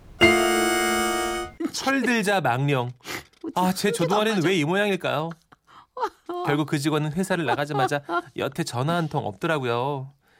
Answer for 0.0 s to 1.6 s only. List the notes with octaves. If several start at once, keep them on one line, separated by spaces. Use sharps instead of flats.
A3 A#3 E4 F4 D#5 F#5 C7 F7